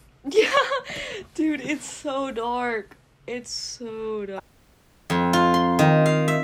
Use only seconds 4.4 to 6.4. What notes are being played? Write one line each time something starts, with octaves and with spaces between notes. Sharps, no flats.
F2
F4
C6
D#3
F5
E5